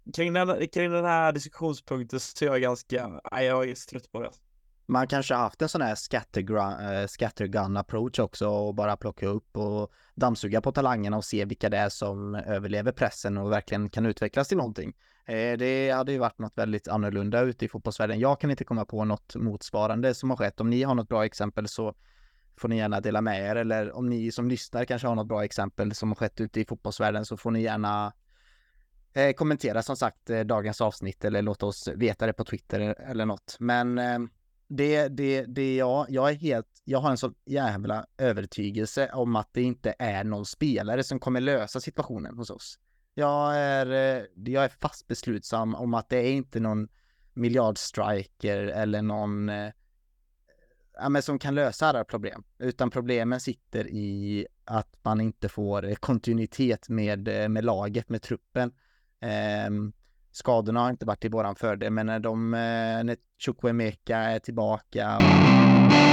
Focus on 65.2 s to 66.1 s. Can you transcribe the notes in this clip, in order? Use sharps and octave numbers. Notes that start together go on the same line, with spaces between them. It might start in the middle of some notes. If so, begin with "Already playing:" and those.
Already playing: F#2 D3 F#3 A3
B2 G3 C4
D3 F#3 B3 D4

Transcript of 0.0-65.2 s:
kring den, kring den här diskussionspunkten så är jag ganska, nej, jag är trött på det man kanske haft en sån här scattergun, eh, scattergun approach också och bara plocka upp och dammsuga på talangerna och se vilka det är som överlever pressen och verkligen kan utvecklas till någonting. Eh, det hade ju varit något väldigt annorlunda ute i fotbollsvärlden. Jag kan inte komma på något motsvarande som har skett. Om ni har något bra exempel så får ni gärna dela med er eller om ni som lyssnar kanske har något bra exempel som har skett ute i fotbollsvärlden så får ni gärna eh, kommentera som sagt eh, dagens avsnitt eller låta oss veta det på Twitter eller något. Men eh, det, det, det jag, jag är helt, jag har en sån jävla övertygelse om att det inte är någon spelare som kommer lösa situationen hos oss. Jag är, eh, jag är fast beslutsam om att det är inte någon miljardstriker eller någon eh, ja, men som kan lösa alla problem, utan problemen sitter i att man inte får eh, kontinuitet med, eh, med laget, med truppen. Eh, skadorna har inte varit i våran fördel, men när de, eh, när Chukwemeka är tillbaka